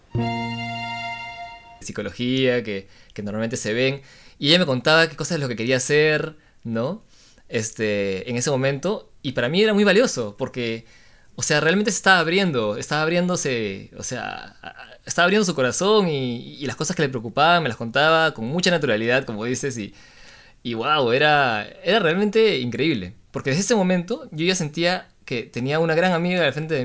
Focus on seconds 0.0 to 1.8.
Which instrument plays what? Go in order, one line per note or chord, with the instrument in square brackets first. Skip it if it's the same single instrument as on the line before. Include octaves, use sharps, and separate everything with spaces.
[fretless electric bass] A#2 A#3 [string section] F5 A#5